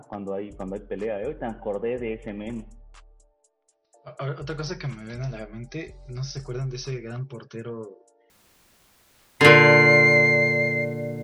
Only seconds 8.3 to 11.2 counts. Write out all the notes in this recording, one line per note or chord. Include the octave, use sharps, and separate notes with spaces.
A#2 D3 C7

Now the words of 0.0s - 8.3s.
cuando hay, cuando hay pelea. Yo te acordé de ese men. Otra cosa que me viene a la mente, no se acuerdan de ese gran portero